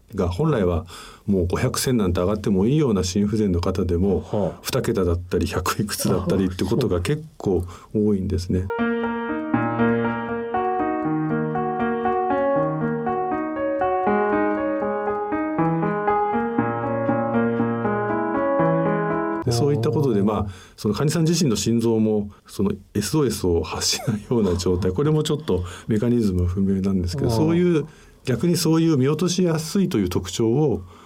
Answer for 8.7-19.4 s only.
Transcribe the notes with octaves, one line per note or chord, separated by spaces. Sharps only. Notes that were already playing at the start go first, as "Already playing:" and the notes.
Already playing: A#4
A#3
A#4
D#4
A#2
A#3
A#4
A#3
F#4
D#4
D#3
A#3
F#4
A#3
F#4
C#4
D#3
A#3
F#4
D#4
C#5
F#4
G#3
D#4
C#5
G#3
G#4
D#4
E3
G#3
G#4
A#3
A#2
C#4
A#2
A#3
A#2
G#3
E4
C#4
E3
G#3
E4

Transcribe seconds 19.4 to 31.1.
でそういったことでまあその患者さん自身の心臓もその SOS を発しないような状態。これもちょっとメカニズム不明なんですけどそういう逆にそういう見落としやすいという特徴を